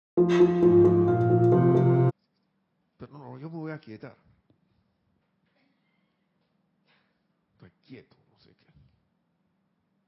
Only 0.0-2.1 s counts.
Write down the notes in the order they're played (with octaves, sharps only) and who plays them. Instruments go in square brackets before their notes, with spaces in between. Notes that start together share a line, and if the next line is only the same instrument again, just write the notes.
[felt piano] F3
F3
[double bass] G#2 [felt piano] F3
[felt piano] F3
[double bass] A#2 [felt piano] F4
[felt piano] F3
[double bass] C3 [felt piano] F3
[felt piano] F3